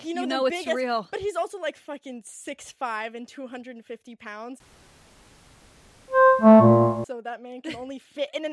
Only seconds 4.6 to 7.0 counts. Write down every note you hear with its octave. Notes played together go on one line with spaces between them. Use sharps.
C5
A3
A#2